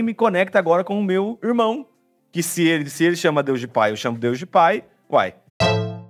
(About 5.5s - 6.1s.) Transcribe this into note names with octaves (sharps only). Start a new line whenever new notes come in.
A2 F3 E5